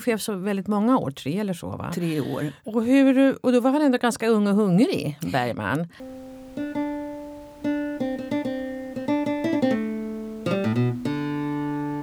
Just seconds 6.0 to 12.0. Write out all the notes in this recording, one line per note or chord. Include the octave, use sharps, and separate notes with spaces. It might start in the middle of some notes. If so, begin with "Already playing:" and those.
Already playing: C4
D4
D4
D4
C4
C4
D4
C4
C4
D4
D4
E4
D4
C4
A3
F3
G3
A2
B2
D3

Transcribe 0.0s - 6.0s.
chef så väldigt många år, tre eller så va? Tre år. Och, hur, och då var han ändå ganska ung och hungrig, Bergman.